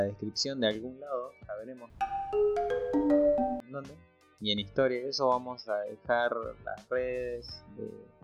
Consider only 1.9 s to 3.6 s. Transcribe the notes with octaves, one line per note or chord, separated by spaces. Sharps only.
G5
G#4
F5
B4
D4
D5
B3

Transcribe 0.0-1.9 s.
descripción de algún lado, ya veremos